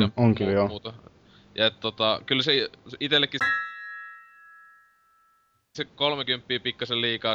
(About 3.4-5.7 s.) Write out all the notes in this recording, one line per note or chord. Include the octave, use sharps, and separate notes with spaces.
E6 G#6 A#6 B6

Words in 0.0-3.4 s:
ja on kyllä, joo. muuta. Ja et tota, kyllä se itellekin